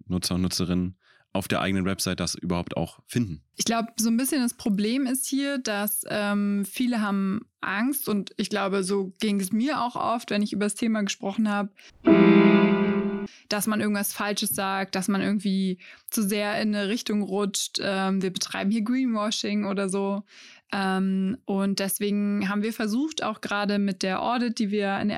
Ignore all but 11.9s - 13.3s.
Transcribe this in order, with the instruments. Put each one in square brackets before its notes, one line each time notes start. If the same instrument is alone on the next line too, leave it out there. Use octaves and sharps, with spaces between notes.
[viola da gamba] F3 G3 G#3 [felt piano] E4